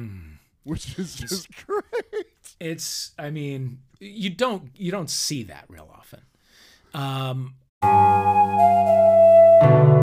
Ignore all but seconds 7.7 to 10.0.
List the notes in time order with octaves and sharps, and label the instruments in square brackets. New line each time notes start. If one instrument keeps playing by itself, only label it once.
[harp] G2 [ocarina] G#5
[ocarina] F5
E5
[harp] B2 D3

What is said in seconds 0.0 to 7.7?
Which is just great. it's i mean you don't you don't see that real often um